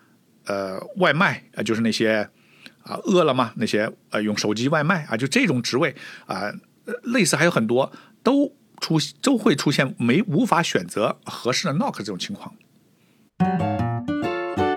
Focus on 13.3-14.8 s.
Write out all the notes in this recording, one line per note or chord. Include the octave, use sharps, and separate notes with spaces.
F#3 G3
G#2 C#5 F5 A5
A#2
D4
F4 A4 C#5 F5
D4 F#4 A4 C5 D5